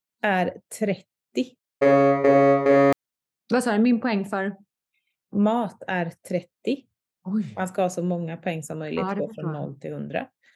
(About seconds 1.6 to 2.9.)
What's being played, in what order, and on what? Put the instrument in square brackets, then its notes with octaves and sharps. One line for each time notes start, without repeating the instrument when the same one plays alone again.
[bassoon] C#3
C#3
C#3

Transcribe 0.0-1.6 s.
är 30.